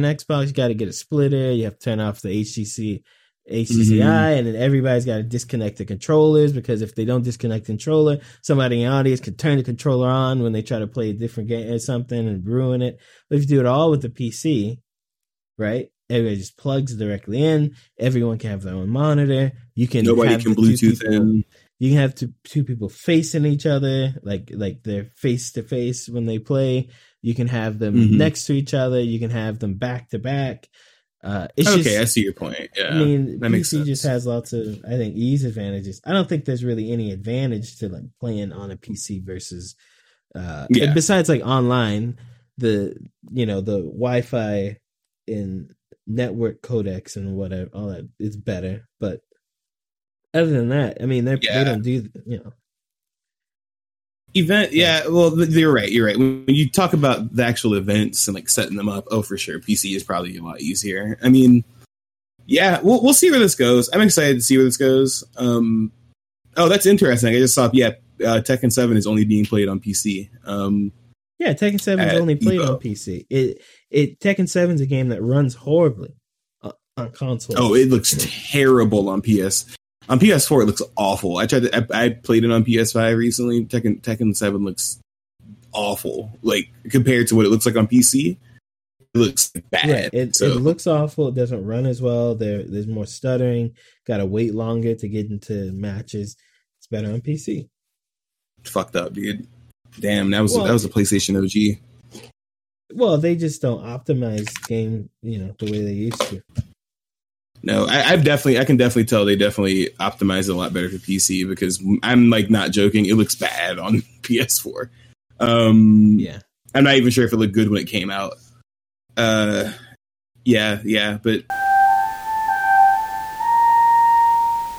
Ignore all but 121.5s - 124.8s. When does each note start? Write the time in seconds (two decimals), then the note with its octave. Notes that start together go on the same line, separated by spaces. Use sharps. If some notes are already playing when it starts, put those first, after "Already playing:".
Already playing: G5
121.88 A5
122.48 G5
122.79 A5
123.41 A#5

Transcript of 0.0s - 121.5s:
an Xbox, you got to get a splitter. You have to turn off the HTC, HTCI, Mm-hmm. and then everybody's got to disconnect the controllers because if they don't disconnect the controller, somebody in the audience could turn the controller on when they try to play a different game or something and ruin it. But if you do it all with the PC, right? Everybody just plugs directly in. Everyone can have their own monitor. You can Nobody have can Bluetooth people- in. you can have two, two people facing each other, like like they're face to face when they play. You can have them Mhm. next to each other. You can have them back to back. Uh, it's okay, just, I see your point. Yeah, I mean, that PC just has lots of, I think, ease advantages. I don't think there's really any advantage to like playing on a PC versus, uh, Yeah. besides like online, the you know the Wi-Fi in network codecs and whatever, all that is better. But other than that, I mean, Yeah. they don't do you know. Event yeah. well th- you're right you're right. When you talk about the actual events and like setting them up oh for sure pc is probably a lot easier. I mean yeah we'll, we'll see where this goes. I'm excited to see where this goes. Um oh that's interesting. I just saw yeah uh, tekken 7 is only being played on pc um Yeah, Tekken Seven is only played Evo. on PC. It it Tekken Seven is a game that runs horribly on, on console. oh it looks terrible on ps on ps4 it looks awful i tried to i, I played it on ps5 recently tekken tekken 7 looks awful like compared to what it looks like on pc it looks bad Right. It, so it looks awful. It doesn't run as well. There there's more stuttering. Got to wait longer to get into matches. It's better on PC. fucked up, dude. Damn, that was Well- that was a PlayStation OG. Well, they just don't optimize game, you know, the way they used to. No, I, I've definitely, I can definitely tell they definitely optimize it a lot better for PC because I'm like not joking. It looks bad on PS4. Um, Yeah. I'm not even sure if it looked good when it came out. Uh, yeah, yeah, but